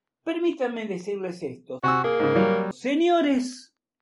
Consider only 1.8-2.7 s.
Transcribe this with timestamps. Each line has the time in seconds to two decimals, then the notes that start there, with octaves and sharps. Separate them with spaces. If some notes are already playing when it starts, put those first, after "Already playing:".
1.83 C3 F#4 G#5 E6
2.04 A#3 G#4
2.19 G#2 C#3
2.35 F#3 G3